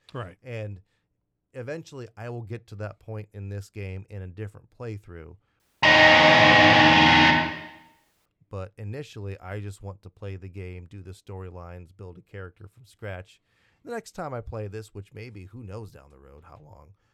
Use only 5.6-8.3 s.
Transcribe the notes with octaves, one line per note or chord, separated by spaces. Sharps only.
E2 D#4